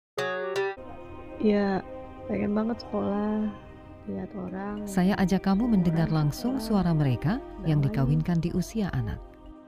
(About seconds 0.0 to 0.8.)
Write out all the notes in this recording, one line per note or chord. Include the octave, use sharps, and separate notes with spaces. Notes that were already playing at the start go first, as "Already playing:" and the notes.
F#3 G#4
G4
G3